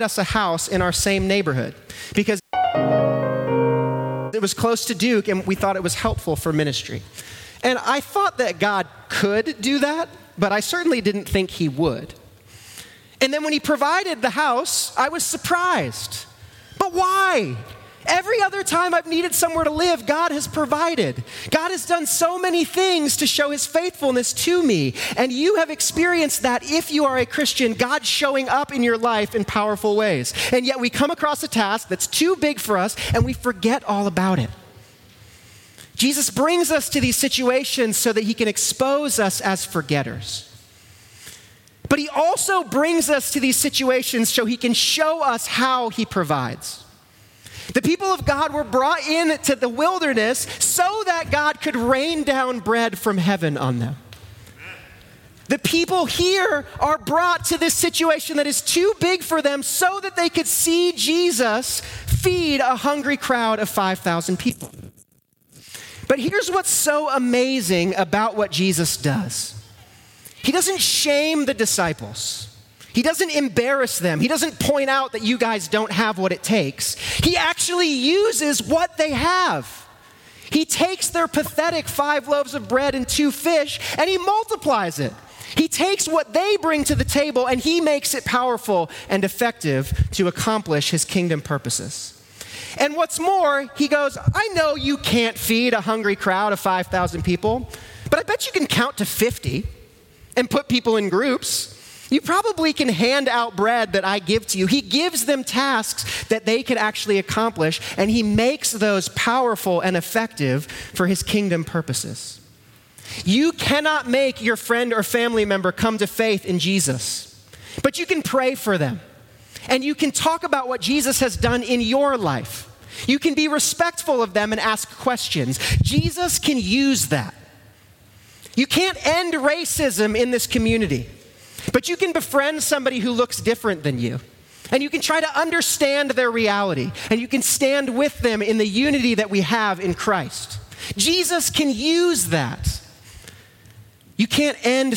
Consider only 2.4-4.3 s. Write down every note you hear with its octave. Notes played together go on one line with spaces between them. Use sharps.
F#5
F5
C3 D#3 G#3 D#5
D#5
C#5
C5
C3 A#4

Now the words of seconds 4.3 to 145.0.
it was close to Duke and we thought it was helpful for ministry. And I thought that God could do that, but I certainly didn't think he would. And then when he provided the house, I was surprised. But why? Every other time I've needed somewhere to live, God has provided. God has done so many things to show his faithfulness to me. And you have experienced that if you are a Christian, God showing up in your life in powerful ways. And yet we come across a task that's too big for us and we forget all about it. Jesus brings us to these situations so that he can expose us as forgetters. But he also brings us to these situations so he can show us how he provides. The people of God were brought into the wilderness so that God could rain down bread from heaven on them. The people here are brought to this situation that is too big for them so that they could see Jesus feed a hungry crowd of 5,000 people. But here's what's so amazing about what Jesus does he doesn't shame the disciples. He doesn't embarrass them. He doesn't point out that you guys don't have what it takes. He actually uses what they have. He takes their pathetic five loaves of bread and two fish and he multiplies it. He takes what they bring to the table and he makes it powerful and effective to accomplish his kingdom purposes. And what's more, he goes, I know you can't feed a hungry crowd of 5,000 people, but I bet you can count to 50 and put people in groups. You probably can hand out bread that I give to you. He gives them tasks that they can actually accomplish, and he makes those powerful and effective for his kingdom purposes. You cannot make your friend or family member come to faith in Jesus, but you can pray for them. And you can talk about what Jesus has done in your life. You can be respectful of them and ask questions. Jesus can use that. You can't end racism in this community, but you can befriend somebody who looks different than you. And you can try to understand their reality, and you can stand with them in the unity that we have in Christ. Jesus can use that. You can't end